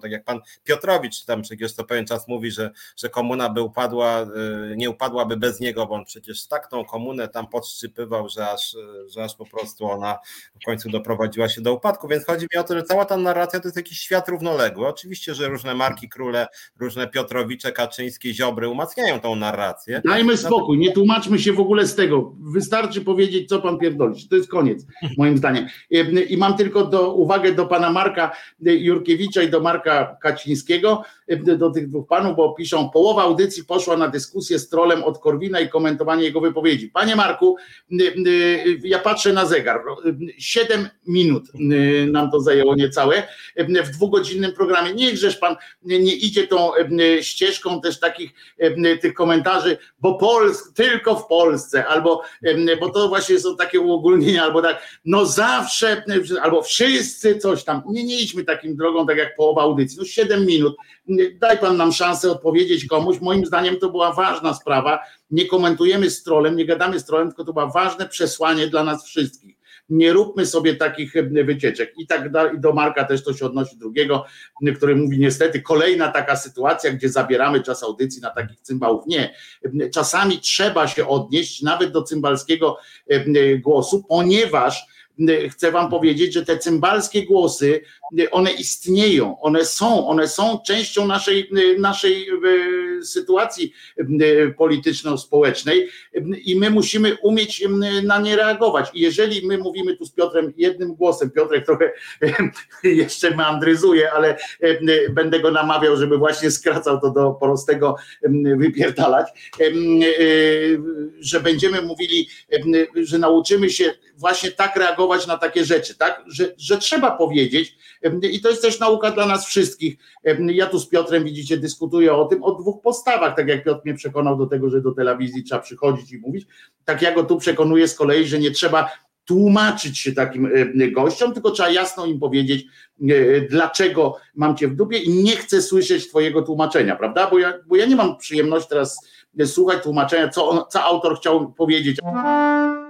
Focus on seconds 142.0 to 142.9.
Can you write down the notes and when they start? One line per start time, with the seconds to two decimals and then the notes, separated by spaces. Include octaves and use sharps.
142.02 F3
142.12 B3
142.22 D4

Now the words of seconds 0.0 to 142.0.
tak jak pan Piotrowicz tam przecież co pewien czas mówi, że, że komuna by upadła, e, nie upadłaby bez niego, bo on przecież tak tą komunę tam podszczypywał, że aż, że aż po prostu ona w końcu doprowadziła się do upadku, więc chodzi mi o to, że cała ta narracja to jest jakiś świat równoległy. Oczywiście, że różne marki króle, różne Piotrowicze, Kaczyńskie, Ziobry umacniają tą narrację. Dajmy spokój, nie tłumaczmy się w ogóle z tego. Wystarczy powiedzieć, co pan pierdolisz. To jest koniec, moim zdaniem. I mam tylko do, uwagę do pana Marka Jurkiewicza i do Marka Kacińskiego, do tych dwóch panów, bo piszą, połowa audycji poszła na dyskusję z trolem od Korwina i komentowanie jego wypowiedzi. Panie Marku, ja patrzę na zegar. Siedem minut nam to zajęło niecałe w dwugodzinnym programie. Niechżeż pan nie idzie tą ścieżką też takich tych komentarzy, bo Polsk, tylko w Polsce, albo bo to właśnie są takie uogólnienia, albo tak, no zawsze, albo wszyscy coś tam. Nie, nie idźmy takim drogą, tak jak połowa audycji. No siedem minut. Daj pan nam szansę odpowiedzieć komuś. Moim zdaniem to była ważna sprawa. Nie komentujemy z trolem, nie gadamy z trolem, tylko to było ważne przesłanie dla nas wszystkich nie róbmy sobie takich wycieczek. I tak dalej, do Marka też to się odnosi drugiego, który mówi niestety kolejna taka sytuacja, gdzie zabieramy czas audycji na takich cymbałów. Nie. Czasami trzeba się odnieść nawet do cymbalskiego głosu, ponieważ chcę wam powiedzieć, że te cymbalskie głosy, one istnieją, one są, one są częścią naszej, naszej e, sytuacji e, polityczno-społecznej i my musimy umieć na nie reagować. I jeżeli my mówimy tu z Piotrem jednym głosem, Piotrek trochę jeszcze meandryzuje, ale będę go namawiał, żeby właśnie skracał to do prostego wypierdalać, e, że będziemy mówili, że nauczymy się właśnie tak reagować na takie rzeczy, tak? Że, że trzeba powiedzieć, i to jest też nauka dla nas wszystkich. Ja tu z Piotrem, widzicie, dyskutuję o tym, o dwóch postawach, tak jak Piotr mnie przekonał do tego, że do telewizji trzeba przychodzić i mówić, tak ja go tu przekonuję z kolei, że nie trzeba tłumaczyć się takim gościom, tylko trzeba jasno im powiedzieć, e, dlaczego mam cię w dupie i nie chcę słyszeć twojego tłumaczenia, prawda? Bo ja, bo ja nie mam przyjemności teraz słuchać tłumaczenia, co, on, co autor chciał powiedzieć,